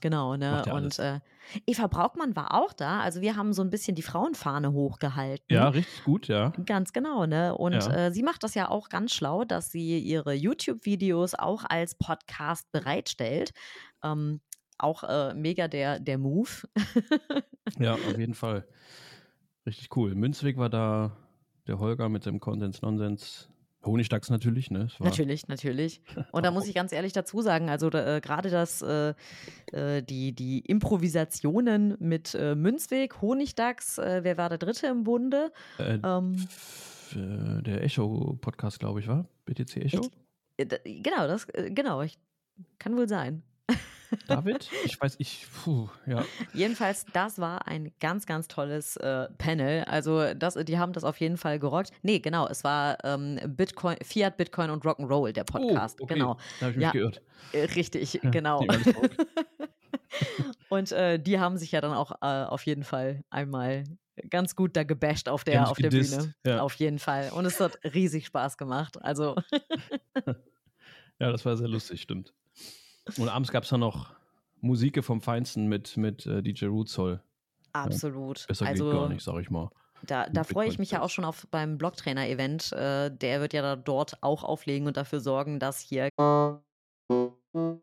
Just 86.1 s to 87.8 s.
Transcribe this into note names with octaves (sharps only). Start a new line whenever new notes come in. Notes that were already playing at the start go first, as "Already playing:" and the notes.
D3
B2
E3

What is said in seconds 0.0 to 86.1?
genau. Ne? Und äh, Eva Braukmann war auch da. Also wir haben so ein bisschen die Frauenfahne hochgehalten. Ja, richtig gut, ja. Ganz genau, ne? Und ja. äh, sie macht das ja auch ganz schlau, dass sie ihre YouTube-Videos auch als Podcast bereitstellt. Ähm, auch äh, mega der, der Move. ja, auf jeden Fall. Richtig cool. Münzweg war da, der Holger mit seinem Konsens Nonsens. Honigdachs natürlich, ne? Natürlich, natürlich. Und da muss ich ganz ehrlich dazu sagen, also äh, gerade das, äh, äh, die, die Improvisationen mit äh, Münzweg, Honigdachs, äh, wer war der Dritte im Bunde? Äh, ähm, der Echo-Podcast, glaube ich, war? BTC Echo? Ich, genau, das, genau, ich, kann wohl sein. David? Ich weiß, ich, puh, ja. Jedenfalls, das war ein ganz, ganz tolles äh, Panel. Also, das, die haben das auf jeden Fall gerockt. Nee, genau, es war ähm, Bitcoin, Fiat, Bitcoin und Rock'n'Roll, der Podcast. Oh, okay. Genau. Da habe ich mich ja, geirrt. Äh, richtig, ja, genau. und äh, die haben sich ja dann auch äh, auf jeden Fall einmal ganz gut da gebasht auf der, auf der Bühne. Ja. Auf jeden Fall. Und es hat riesig Spaß gemacht. Also. ja, das war sehr lustig, stimmt. Und abends gab es dann noch Musik vom Feinsten mit, mit äh, DJ Rootsoll. Absolut. Ja, besser also, geht gar nicht, sag ich mal. Da, da freue ich mich ja auch schon auf beim Blocktrainer-Event. Äh, der wird ja da dort auch auflegen und dafür sorgen, dass hier